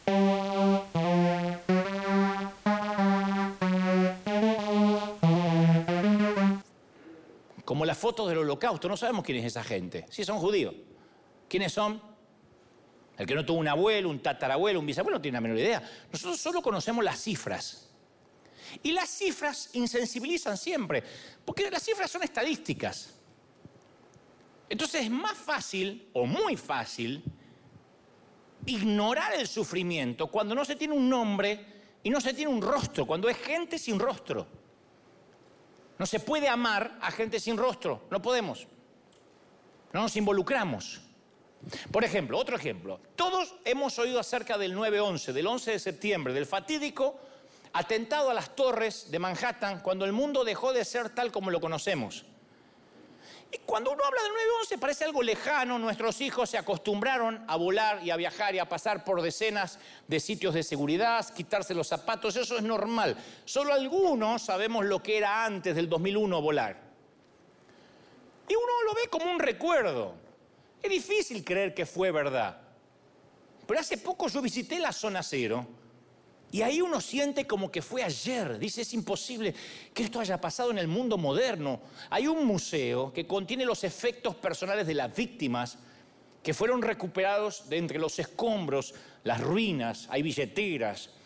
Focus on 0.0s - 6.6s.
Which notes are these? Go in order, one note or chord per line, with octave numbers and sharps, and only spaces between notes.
G3
E3
F3
F#3
G3
G#3
G#3
G3
F#3
G#3
A3
G#3
E3
F3
E3
F3
G#3
G#3
G3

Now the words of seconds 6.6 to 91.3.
Como las fotos del holocausto, no sabemos quién es esa gente. Si son judíos. ¿Quiénes son? El que no tuvo un abuelo, un tatarabuelo, un bisabuelo, no tiene la menor idea. Nosotros solo conocemos las cifras. Y las cifras insensibilizan siempre, porque las cifras son estadísticas. Entonces es más fácil, o muy fácil, ignorar el sufrimiento cuando no se tiene un nombre y no se tiene un rostro, cuando es gente sin rostro. No se puede amar a gente sin rostro, no podemos. No nos involucramos. Por ejemplo, otro ejemplo. Todos hemos oído acerca del 9-11, del 11 de septiembre, del fatídico atentado a las torres de Manhattan cuando el mundo dejó de ser tal como lo conocemos. Cuando uno habla del 9-11 parece algo lejano, nuestros hijos se acostumbraron a volar y a viajar y a pasar por decenas de sitios de seguridad, quitarse los zapatos, eso es normal. Solo algunos sabemos lo que era antes del 2001 volar. Y uno lo ve como un recuerdo. Es difícil creer que fue verdad. Pero hace poco yo visité la zona cero y ahí uno siente como que fue ayer. Dice, es imposible que esto haya pasado en el mundo moderno. Hay un museo que contiene los efectos personales de las víctimas que fueron recuperados de entre los escombros, las ruinas, hay billeteras,